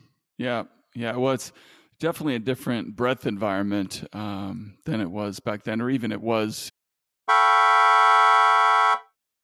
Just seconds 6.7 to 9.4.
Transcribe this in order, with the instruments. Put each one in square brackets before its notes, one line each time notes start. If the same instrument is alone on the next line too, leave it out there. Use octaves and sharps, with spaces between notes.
[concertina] A4 F5 G5 B5 C#6